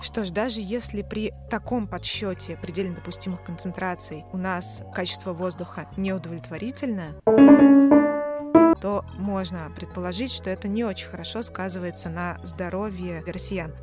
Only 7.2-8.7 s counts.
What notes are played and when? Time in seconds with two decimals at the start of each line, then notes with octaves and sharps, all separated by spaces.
7.27 A3
7.38 C#4
7.48 D4
7.59 C#4
7.91 D4
8.55 E4